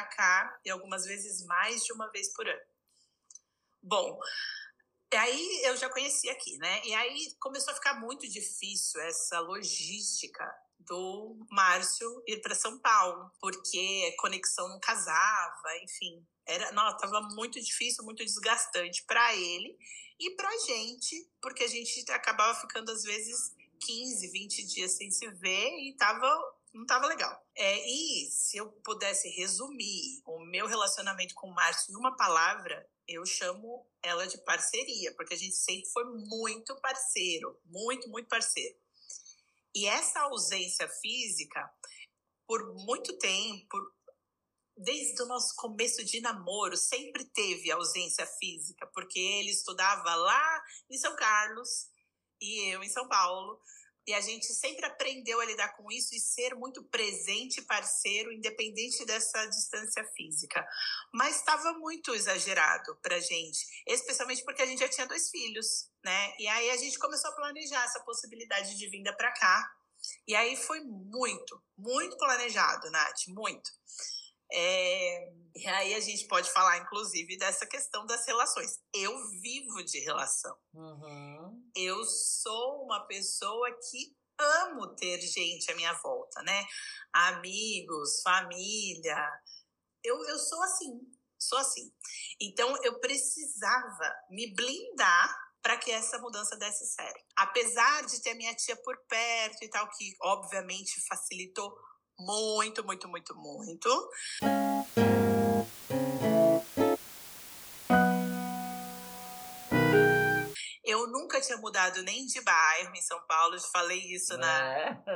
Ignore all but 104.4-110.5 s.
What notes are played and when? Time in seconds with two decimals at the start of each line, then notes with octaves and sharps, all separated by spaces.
104.42 G#3 C#4 F5 G#5
104.97 F2 G#2 D3 G3 G#3 A#3
105.90 C#3 C4
106.20 C#3 E3 A3
106.77 C#4 D#4 F4 A4
107.90 F#3 B3 F#6
109.71 B1 D#3 B4
109.93 G#4 G5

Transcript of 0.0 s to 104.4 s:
cá, e algumas vezes mais de uma vez por ano. Bom, e aí eu já conhecia aqui, né? E aí começou a ficar muito difícil essa logística do Márcio ir para São Paulo, porque a conexão não casava, enfim. Era, não, tava muito difícil, muito desgastante para ele e pra gente, porque a gente acabava ficando às vezes 15, 20 dias sem se ver e tava não tava legal. É, e se eu pudesse resumir o meu relacionamento com o Márcio em uma palavra, eu chamo ela de parceria, porque a gente sempre foi muito parceiro, muito, muito parceiro. E essa ausência física, por muito tempo, desde o nosso começo de namoro, sempre teve ausência física, porque ele estudava lá em São Carlos e eu em São Paulo. E a gente sempre aprendeu a lidar com isso e ser muito presente, parceiro, independente dessa distância física. Mas estava muito exagerado pra gente, especialmente porque a gente já tinha dois filhos, né? E aí a gente começou a planejar essa possibilidade de vinda para cá. E aí foi muito, muito planejado, Nath, muito. É, e aí a gente pode falar, inclusive, dessa questão das relações. Eu vivo de relação. Uhum. Eu sou uma pessoa que amo ter gente à minha volta, né? Amigos, família. Eu, eu sou assim, sou assim. Então eu precisava me blindar para que essa mudança desse certo. Apesar de ter minha tia por perto e tal, que obviamente facilitou muito, muito, muito, muito.